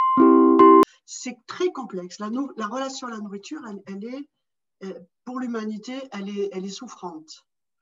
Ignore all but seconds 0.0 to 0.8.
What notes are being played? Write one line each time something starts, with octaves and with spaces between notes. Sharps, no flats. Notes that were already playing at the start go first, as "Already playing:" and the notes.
Already playing: C6
C4 E4 G4
C4 E4 G4 C6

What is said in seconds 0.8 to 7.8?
C'est très complexe. La, la, relation à la nourriture, elle, est, euh, pour l'humanité, elle est, elle est souffrante.